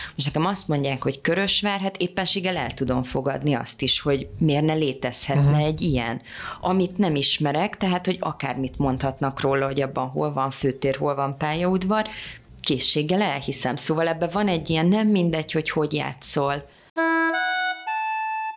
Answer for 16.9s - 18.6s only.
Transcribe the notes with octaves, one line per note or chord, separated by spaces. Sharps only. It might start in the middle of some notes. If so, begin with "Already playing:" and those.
E4
F#5
A5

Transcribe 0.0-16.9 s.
Most nekem azt mondják, hogy Körösvár, hát éppenséggel el tudom fogadni azt is, hogy miért ne létezhetne uh-huh. egy ilyen, amit nem ismerek, tehát, hogy akármit mondhatnak róla, hogy abban hol van főtér, hol van pályaudvar, készséggel elhiszem. Szóval ebben van egy ilyen nem mindegy, hogy hogy játszol